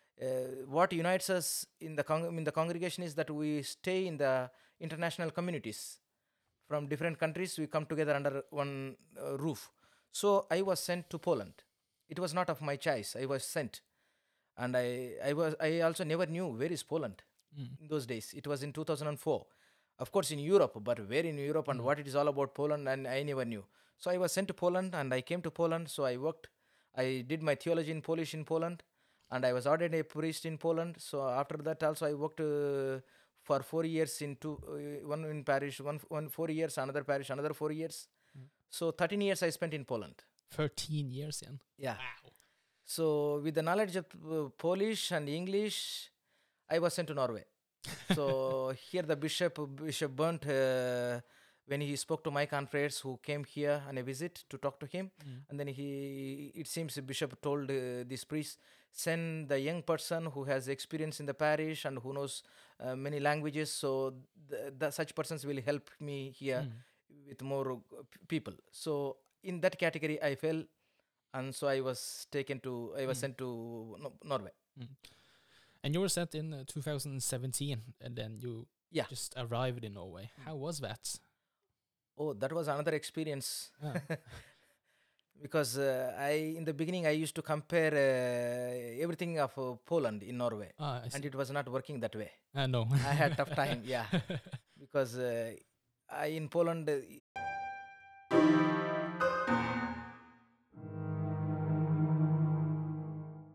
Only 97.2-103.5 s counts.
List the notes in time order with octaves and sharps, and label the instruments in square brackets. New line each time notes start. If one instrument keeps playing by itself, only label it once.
[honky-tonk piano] G5
D#3 F3 D#4 E4 G4
C5 D#6 F#6
E2 A#2
[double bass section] G#2 D#3 E3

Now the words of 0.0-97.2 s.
uh, what unites us in the con- in the congregation is that we stay in the international communities from different countries. We come together under one uh, roof. So I was sent to Poland. It was not of my choice. I was sent, and I I was I also never knew where is Poland in those days. It was in 2004. Of course, in Europe, but where in Europe and what it is all about Poland, and I never knew. So I was sent to Poland and I came to Poland. So I worked, I did my theology in Polish in Poland, and I was ordained a priest in Poland. So after that, also I worked uh, for four years in two, uh, one in parish, one, one four years, another parish, another four years. So 13 years I spent in Poland. Thirteen years in. Yeah. Wow. So, with the knowledge of uh, Polish and English, I was sent to Norway. so, here the bishop, Bishop Bernt, uh, when he spoke to my confreres who came here on a visit to talk to him, and then he, it seems the bishop told uh, this priest, send the young person who has experience in the parish and who knows uh, many languages. So, the, the, such persons will help me here with more uh, people. So, in that category, I fell and so I was taken to I was sent to Nor- Norway. And you were sent in uh, 2017, and then you Yeah. just arrived in Norway. How was that? Oh, that was another experience Ah. because uh, I in the beginning I used to compare uh, everything of uh, Poland in Norway, Ah, and it was not working that way. Uh, no. I had tough time, yeah, because uh, I, in Poland, uh,